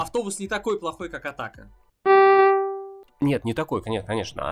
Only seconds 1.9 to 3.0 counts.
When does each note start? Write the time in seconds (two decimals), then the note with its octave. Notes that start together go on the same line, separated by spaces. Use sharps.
2.07 G4